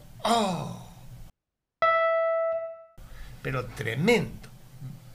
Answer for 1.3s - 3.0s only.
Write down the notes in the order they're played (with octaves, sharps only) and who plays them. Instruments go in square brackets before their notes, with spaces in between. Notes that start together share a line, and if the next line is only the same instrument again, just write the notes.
[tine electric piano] E5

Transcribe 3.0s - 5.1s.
Pero tremendo